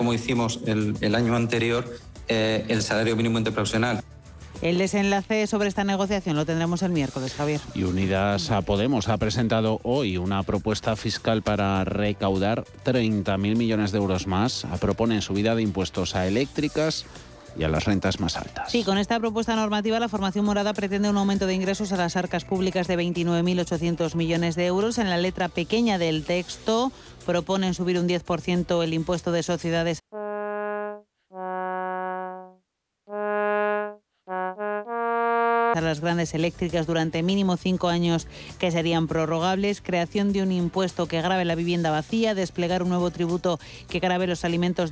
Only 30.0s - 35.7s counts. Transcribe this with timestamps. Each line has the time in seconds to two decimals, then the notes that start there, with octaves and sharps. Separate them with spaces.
30.14 G#3
31.33 F#3
33.10 G#3
34.28 F#3
34.58 G#3
34.87 A#3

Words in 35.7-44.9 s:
a las grandes eléctricas durante mínimo cinco años que serían prorrogables, creación de un impuesto que grave la vivienda vacía, desplegar un nuevo tributo que grave los alimentos